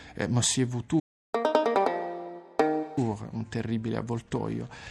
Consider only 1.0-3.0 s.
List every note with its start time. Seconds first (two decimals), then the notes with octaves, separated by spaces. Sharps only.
1.34 A#3
1.45 D#4
1.55 D#4
1.66 A#3
1.76 G3
1.86 F3
2.59 D#3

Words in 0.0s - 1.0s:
eh, Monsieur